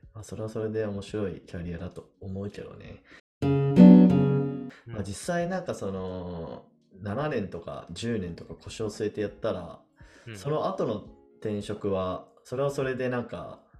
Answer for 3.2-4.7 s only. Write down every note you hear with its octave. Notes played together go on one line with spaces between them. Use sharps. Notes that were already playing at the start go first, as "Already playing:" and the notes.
C#3
F#3 B3 D4
C#3